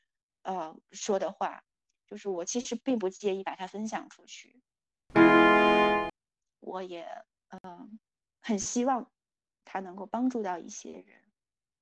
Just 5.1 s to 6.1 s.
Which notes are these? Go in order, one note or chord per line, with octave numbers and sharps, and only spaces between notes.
E3 G#3 B3 F4